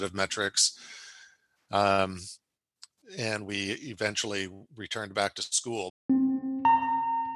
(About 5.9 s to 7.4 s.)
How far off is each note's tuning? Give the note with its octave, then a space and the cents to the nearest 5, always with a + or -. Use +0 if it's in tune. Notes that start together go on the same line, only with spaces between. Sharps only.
C4 +15
A#5 -25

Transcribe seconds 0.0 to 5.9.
of metrics. Um, and we eventually returned back to school,